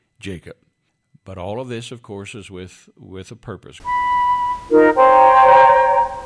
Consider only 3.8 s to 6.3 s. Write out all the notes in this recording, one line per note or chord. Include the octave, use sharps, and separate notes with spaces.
B5
D#4 F4 A#4
C5 C#5 G5 A#5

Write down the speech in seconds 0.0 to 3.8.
Jacob. But all of this, of course, is with, with a purpose.